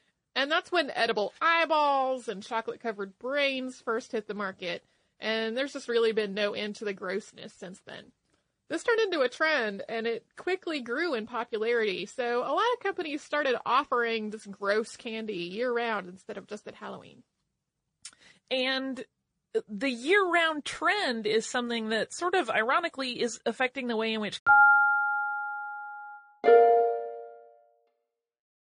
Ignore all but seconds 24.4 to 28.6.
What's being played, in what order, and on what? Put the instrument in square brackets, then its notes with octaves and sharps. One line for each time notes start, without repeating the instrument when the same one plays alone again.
[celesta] G#5 F6
[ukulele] A#4 D5 F5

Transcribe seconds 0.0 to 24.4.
And that's when edible eyeballs and chocolate covered brains first hit the market. And there's just really been no end to the grossness since then. This turned into a trend and it quickly grew in popularity. So a lot of companies started offering this gross candy year round instead of just at Halloween. And the year-round trend is something that sort of ironically is affecting the way in which